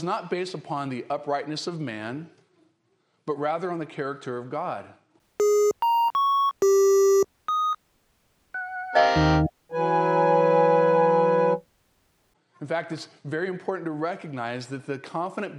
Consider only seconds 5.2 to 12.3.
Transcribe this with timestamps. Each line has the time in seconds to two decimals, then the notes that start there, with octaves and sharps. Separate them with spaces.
5.40 G#4
5.82 A#5
6.15 C#6
6.62 G4
7.48 D#6
8.54 F#5
8.95 C4 G4 A#4 D#5 F5 G5
9.16 D#2 D#3
9.72 E3 F#3 B4 G#5